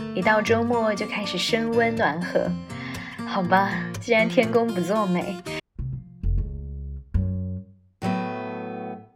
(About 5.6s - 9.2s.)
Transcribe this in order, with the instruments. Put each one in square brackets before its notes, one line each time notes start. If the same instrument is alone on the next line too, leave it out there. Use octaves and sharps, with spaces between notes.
[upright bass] C3
F3
F1
C#2
F#2
[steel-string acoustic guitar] A2 F#3 A3 B3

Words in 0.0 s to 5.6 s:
一到周末就开始升温暖和。好吧，既然天公不作美，